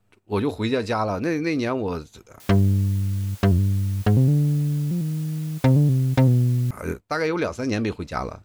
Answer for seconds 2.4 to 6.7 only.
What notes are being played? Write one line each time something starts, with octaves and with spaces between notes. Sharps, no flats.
G2
G2
F2
G2
G#2
C3
D3
F3
D#3
C3
D3
C3
C3
B2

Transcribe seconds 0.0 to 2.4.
我就回家家了。那那年我